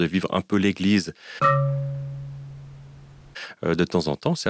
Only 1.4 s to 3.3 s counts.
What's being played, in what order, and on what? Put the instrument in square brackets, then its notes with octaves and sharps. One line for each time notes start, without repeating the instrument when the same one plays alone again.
[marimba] C#3 D6 E6 A#6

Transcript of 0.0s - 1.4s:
vivre un peu l'Église